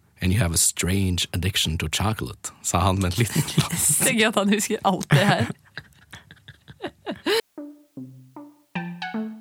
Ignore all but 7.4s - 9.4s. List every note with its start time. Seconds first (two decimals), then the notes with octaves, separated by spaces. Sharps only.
7.58 D4
7.97 C3
8.36 D4
8.75 F3 G5 A5
9.02 F#5 G#5
9.14 A3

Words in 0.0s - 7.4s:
And you have a strange addiction to chocolate, sa han med en liten lapp. Det gøy at han husker alt det her.